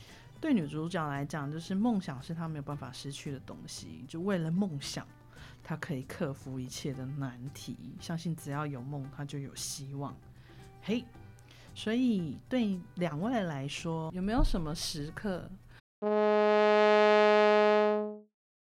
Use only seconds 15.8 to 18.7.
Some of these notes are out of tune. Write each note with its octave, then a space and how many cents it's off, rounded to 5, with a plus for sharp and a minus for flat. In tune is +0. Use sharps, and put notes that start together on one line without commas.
G#3 +25